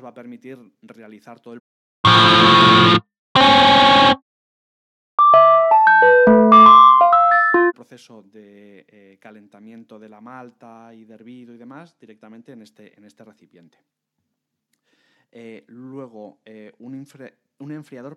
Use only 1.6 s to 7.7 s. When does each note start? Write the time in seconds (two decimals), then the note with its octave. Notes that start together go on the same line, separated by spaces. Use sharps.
2.05 A2 F3
3.36 C4 C#4
5.19 D6
5.34 E5
5.71 A5
5.87 G6
6.02 B4
6.27 A3
6.52 D6
6.66 C6
7.01 F5
7.13 E6
7.31 A6
7.54 F4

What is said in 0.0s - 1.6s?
va a permitir realizar todo el